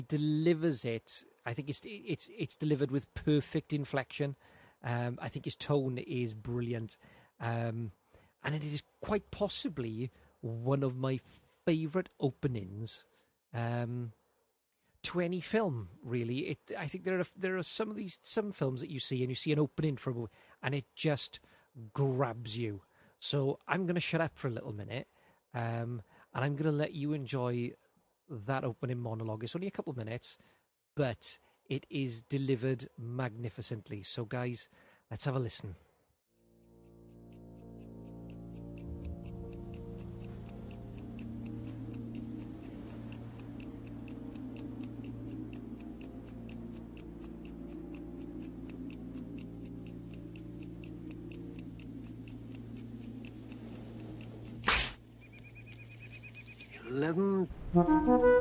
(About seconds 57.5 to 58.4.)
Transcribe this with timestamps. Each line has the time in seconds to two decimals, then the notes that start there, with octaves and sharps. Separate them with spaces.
57.73 F3
57.87 D#4
58.06 B3
58.21 B4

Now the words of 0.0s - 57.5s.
delivers it. I think it's it's it's delivered with perfect inflection. Um, I think his tone is brilliant, um, and it is quite possibly one of my favourite openings um, to any film. Really, it. I think there are there are some of these some films that you see and you see an opening for a movie, and it just grabs you. So I'm going to shut up for a little minute, um, and I'm going to let you enjoy that opening monologue. It's only a couple of minutes, but it is delivered magnificently. So, guys, let's have a listen. Eleven